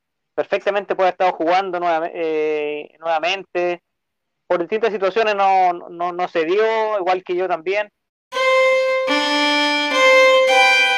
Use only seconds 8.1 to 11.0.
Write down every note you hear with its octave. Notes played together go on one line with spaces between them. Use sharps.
C5
D4
C5
B4 G5